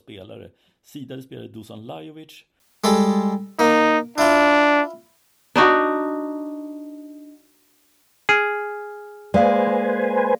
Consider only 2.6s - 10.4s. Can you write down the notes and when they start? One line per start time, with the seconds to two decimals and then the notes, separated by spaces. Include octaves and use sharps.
2.84 G3 G#3 A4
3.59 A#3 D#4
4.18 D4 E4 F4
5.56 D4 D#4 F#4
8.29 G#4 G#5 F6
9.34 G#3 A#3 B4 C5 D5 F5 G#5